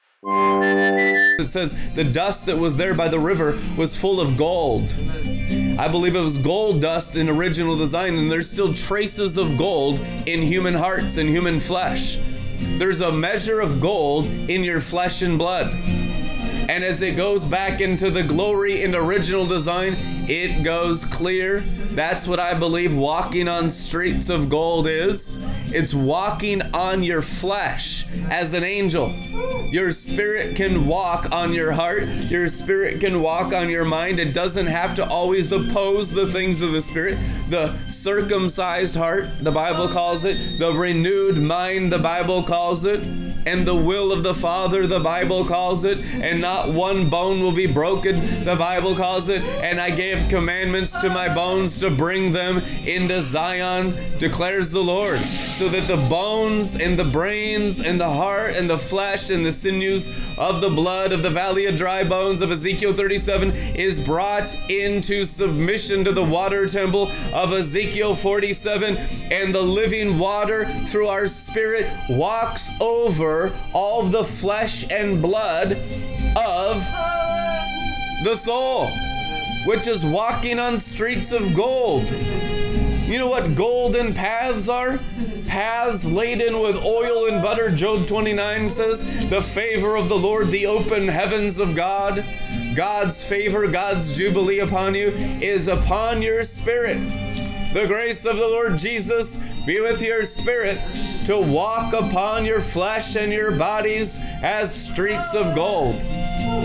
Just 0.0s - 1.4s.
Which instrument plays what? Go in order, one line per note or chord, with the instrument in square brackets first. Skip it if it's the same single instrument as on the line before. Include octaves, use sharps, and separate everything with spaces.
[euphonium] G2 [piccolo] C6
[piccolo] A6
B6
A6